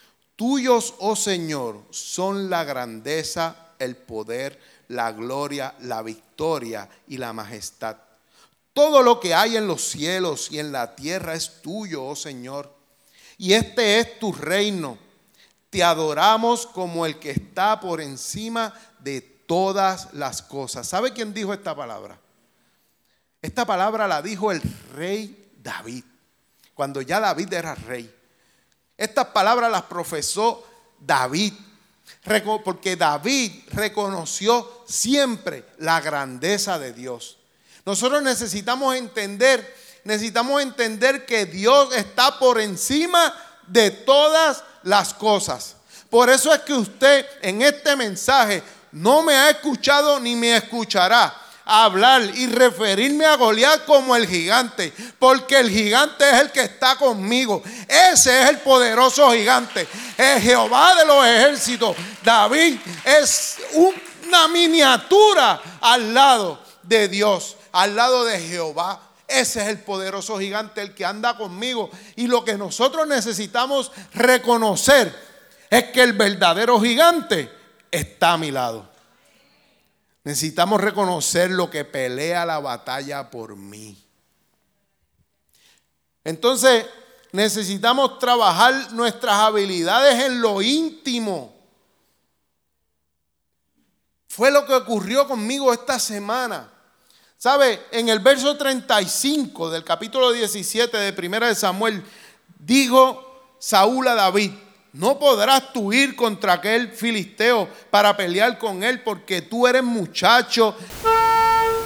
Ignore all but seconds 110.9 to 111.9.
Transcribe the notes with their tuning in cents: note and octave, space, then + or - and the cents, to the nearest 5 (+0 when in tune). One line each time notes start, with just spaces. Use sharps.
A4 +40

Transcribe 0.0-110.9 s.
tuyos, oh Señor, son la grandeza, el poder, la gloria, la victoria y la majestad todo lo que hay en los cielos y en la tierra es tuyo, oh Señor. Y este es tu reino. Te adoramos como el que está por encima de todas las cosas. ¿Sabe quién dijo esta palabra? Esta palabra la dijo el rey David, cuando ya David era rey. Estas palabras las profesó David, porque David reconoció siempre la grandeza de Dios. Nosotros necesitamos entender, necesitamos entender que Dios está por encima de todas las cosas. Por eso es que usted en este mensaje no me ha escuchado ni me escuchará hablar y referirme a Goliat como el gigante, porque el gigante es el que está conmigo. Ese es el poderoso gigante, el Jehová de los ejércitos. David es una miniatura al lado de Dios al lado de Jehová. Ese es el poderoso gigante, el que anda conmigo. Y lo que nosotros necesitamos reconocer es que el verdadero gigante está a mi lado. Necesitamos reconocer lo que pelea la batalla por mí. Entonces, necesitamos trabajar nuestras habilidades en lo íntimo. Fue lo que ocurrió conmigo esta semana. ¿Sabe? En el verso 35 del capítulo 17 de Primera de Samuel, dijo Saúl a David, no podrás tú ir contra aquel filisteo para pelear con él porque tú eres muchacho